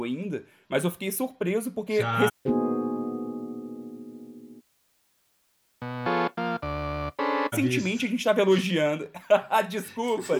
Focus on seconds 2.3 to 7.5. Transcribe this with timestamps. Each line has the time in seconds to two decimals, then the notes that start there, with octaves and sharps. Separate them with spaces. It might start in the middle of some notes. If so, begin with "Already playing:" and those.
2.45 A#3 B3 D#4 F#4 G#4 C5
5.82 B2
6.06 F3 B3 F4 G#4 A4 C#5
6.37 F3 A#3 F5
6.62 D2 D5
7.19 C#4 D4 G#4 A4 C5 B5